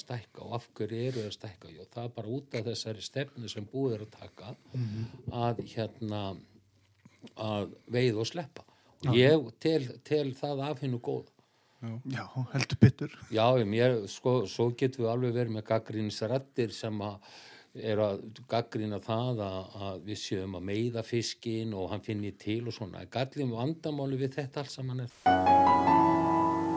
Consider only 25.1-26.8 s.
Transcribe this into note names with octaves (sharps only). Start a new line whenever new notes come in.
F#2 F#5
C#4 G#5
C#4 B5
E3 A5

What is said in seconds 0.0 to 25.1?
stækka og af hverju eru að stækka, já það er bara út af þessari stefnu sem búið er að taka að hérna að veið og sleppa og ég tel, tel það af hennu góð Já, heldur byttur. Já, mér, sko, svo getum við alveg verið með gaggrínisrættir sem að er að gaggrina það að, að við séum að meiða fiskin og hann finnir til og svona. Gallin vandamáli við þetta alls saman er